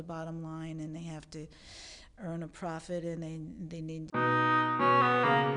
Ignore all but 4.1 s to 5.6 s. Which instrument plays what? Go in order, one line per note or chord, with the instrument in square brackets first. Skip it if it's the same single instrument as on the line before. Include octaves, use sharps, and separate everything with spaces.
[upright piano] B2 [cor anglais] D#4
[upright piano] B2 [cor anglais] C#4
[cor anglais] B3
[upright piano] C#3 [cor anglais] A#3